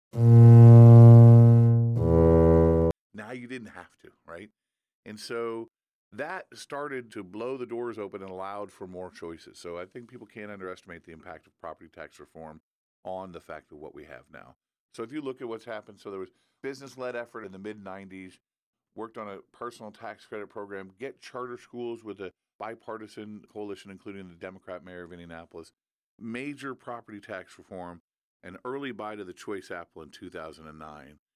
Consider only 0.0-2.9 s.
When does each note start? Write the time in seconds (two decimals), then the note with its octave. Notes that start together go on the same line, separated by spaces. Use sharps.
0.17 A#2
1.99 E2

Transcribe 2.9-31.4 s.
Now you didn't have to, right? And so that started to blow the doors open and allowed for more choices. So I think people can't underestimate the impact of property tax reform on the fact of what we have now. So if you look at what's happened, so there was business-led effort in the mid 90s, worked on a personal tax credit program, get charter schools with a bipartisan coalition, including the Democrat mayor of Indianapolis, major property tax reform, an early buy to the choice apple in 2009,